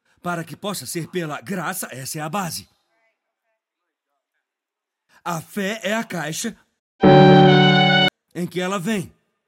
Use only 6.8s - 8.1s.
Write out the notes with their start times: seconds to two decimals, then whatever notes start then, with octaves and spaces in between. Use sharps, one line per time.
7.03 D3 F#3 G5
7.50 F#5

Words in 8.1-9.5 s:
em que ela vem.